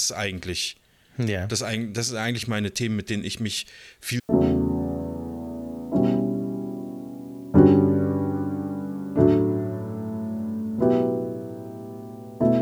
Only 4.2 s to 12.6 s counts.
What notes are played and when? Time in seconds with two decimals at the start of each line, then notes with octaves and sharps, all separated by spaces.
4.29 E2 C#3 F#3 A3
5.92 B2 G3 C#4 E4
7.54 G2 D3 G3 C#4 F#4
9.16 A2 F#3 A3 D4
10.78 B2 F#3 B3 E4 G4
12.40 B2 A3 E4